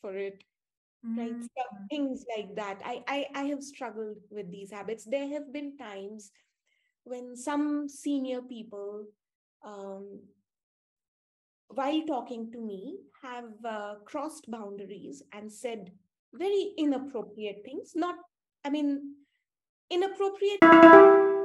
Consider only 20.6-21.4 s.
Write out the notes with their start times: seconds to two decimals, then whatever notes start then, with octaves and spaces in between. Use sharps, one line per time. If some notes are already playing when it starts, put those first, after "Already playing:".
20.62 E4
20.72 E4
20.83 E4
20.93 G4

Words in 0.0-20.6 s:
for it. Mm-hmm. right so things like that. I, I i have struggled with these habits. There have been times when some senior people um, while talking to me have uh, crossed boundaries and said very inappropriate things not i mean inappropriate